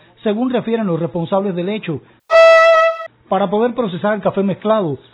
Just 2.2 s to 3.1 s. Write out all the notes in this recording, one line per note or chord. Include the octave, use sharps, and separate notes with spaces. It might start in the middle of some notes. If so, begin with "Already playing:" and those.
E5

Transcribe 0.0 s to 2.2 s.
según refieren los responsables del hecho.